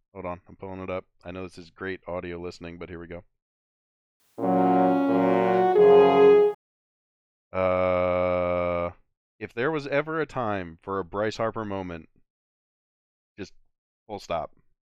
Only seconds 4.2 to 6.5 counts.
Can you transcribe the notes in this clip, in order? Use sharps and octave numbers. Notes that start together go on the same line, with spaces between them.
A#2 F#3 C#4
A#2 F#3
F#4
F#2 C#3 F3 G#4